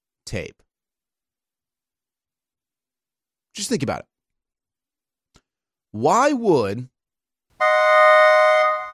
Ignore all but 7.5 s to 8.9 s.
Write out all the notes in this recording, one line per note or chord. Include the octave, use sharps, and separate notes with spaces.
D#5 F#5 C6